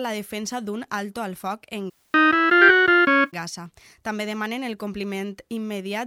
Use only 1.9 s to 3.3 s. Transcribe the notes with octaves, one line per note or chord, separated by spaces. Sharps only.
D#4
E4
F4
G4
F#4
F4
C#4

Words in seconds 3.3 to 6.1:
Gaza. També demanen el compliment immediat